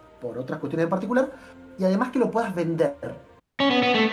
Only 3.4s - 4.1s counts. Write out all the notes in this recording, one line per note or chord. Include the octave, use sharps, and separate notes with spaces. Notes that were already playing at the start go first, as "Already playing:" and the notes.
C#4
B3
B3
A3